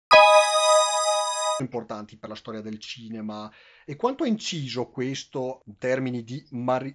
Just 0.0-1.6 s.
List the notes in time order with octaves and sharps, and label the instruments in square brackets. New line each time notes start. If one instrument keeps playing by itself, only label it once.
[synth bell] D#5 G#5 B5 D#6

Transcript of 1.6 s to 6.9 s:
importanti per la storia del cinema. E quanto ha inciso questo in termini di, mar-